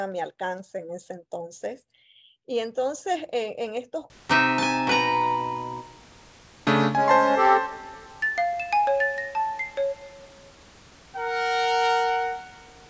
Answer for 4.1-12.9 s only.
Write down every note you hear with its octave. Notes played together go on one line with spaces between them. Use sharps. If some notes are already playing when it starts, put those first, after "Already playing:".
C3 D#4 E5
G#5 A5
B2 B4 A#5
C#3 A3 D4
G#3 C#4 G#5
C5 A5 C6
C4 G4 A4
A6
F5
E7
G#5
C#5
A6
A#6
A5
C7
C#5
A#4 F#5